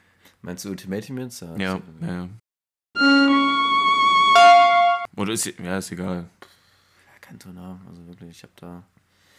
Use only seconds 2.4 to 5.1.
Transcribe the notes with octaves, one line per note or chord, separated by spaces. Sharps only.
C#4 F6
C#6
F5